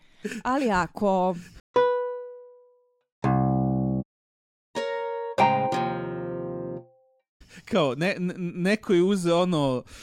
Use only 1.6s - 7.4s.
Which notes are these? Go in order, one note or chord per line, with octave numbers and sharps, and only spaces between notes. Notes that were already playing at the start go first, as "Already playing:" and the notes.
B4
C2
A#4 C#5 A#5
A2 C#3 G#3 C5 G5 A#5
D#2 C3 F3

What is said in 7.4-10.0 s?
kao ne, ne, neko je uzeo ono